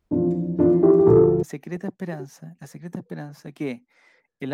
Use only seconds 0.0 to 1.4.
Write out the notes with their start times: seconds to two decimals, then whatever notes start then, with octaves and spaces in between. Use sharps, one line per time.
0.11 F2 E3 D4 F4
0.59 F2 E3 D4 F4
0.83 E4 G4
0.99 G4
1.06 D2 D3 F3 F4 A4